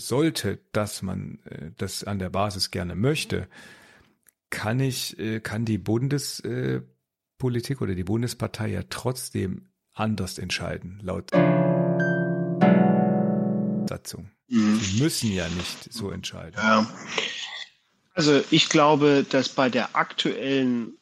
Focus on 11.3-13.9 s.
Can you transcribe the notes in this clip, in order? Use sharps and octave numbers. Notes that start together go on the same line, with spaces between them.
C#3 E3 F3 D4 C#5
G6
B2 D3 F#3 G#3 E4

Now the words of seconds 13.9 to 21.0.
Satzung. Mhm. Sie müssen ja nicht so entscheiden. Ja. Also ich glaube, dass bei der aktuellen,